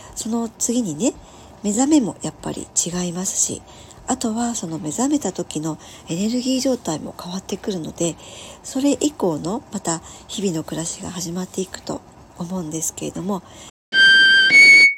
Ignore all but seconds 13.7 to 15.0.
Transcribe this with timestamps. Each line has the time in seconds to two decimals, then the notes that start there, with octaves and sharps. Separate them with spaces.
13.95 G6
14.52 C#7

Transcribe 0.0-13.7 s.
その次にね目覚めもやっぱり違いますしあとはその目覚めた時のエネルギー状態も変わってくるのでそれ以降のまた日々の暮らしが始まっていくと思うんですけれども